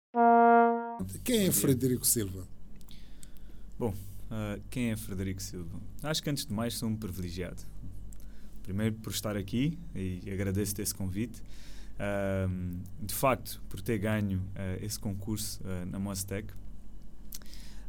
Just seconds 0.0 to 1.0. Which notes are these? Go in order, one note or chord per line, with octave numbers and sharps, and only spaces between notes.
A#3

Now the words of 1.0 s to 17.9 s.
antes, quem é. Frederico Silva? Bom, ah, quem é Frederico Silva? Acho que antes de mais sou um privilegiado. Primeiro por estar aqui e agradeço-te esse convite. Ahm, de facto, por ter ganho ah, esse concurso na Mostec,